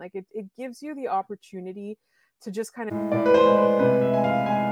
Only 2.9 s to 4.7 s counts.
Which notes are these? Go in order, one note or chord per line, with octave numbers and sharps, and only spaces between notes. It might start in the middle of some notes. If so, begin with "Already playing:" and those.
Already playing: A2 G#3
A2 D5
B4
C5
G#3
B4
C3 B4
E5
G#3 G#5
F5
G#3 G#5